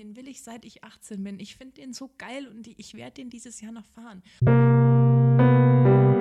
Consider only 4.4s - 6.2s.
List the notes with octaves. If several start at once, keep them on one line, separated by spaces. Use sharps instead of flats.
B2
C3 A#3
B3
G3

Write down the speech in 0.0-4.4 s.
Den will ich seit ich 18 bin. Ich finde den so geil und ich werde den dieses Jahr noch fahren.